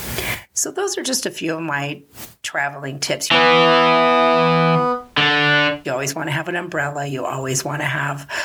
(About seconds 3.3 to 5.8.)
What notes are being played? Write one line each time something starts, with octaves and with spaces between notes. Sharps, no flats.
E3 B3
D3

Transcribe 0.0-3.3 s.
So, those are just a few of my traveling tips.